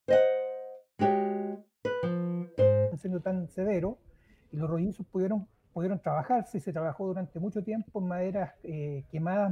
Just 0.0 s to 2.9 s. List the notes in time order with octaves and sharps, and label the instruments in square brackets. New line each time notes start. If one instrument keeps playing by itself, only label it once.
[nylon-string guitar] C5 D#5 F#5
G#3 F#4 G4 C#5
B4
F3
G#2 C5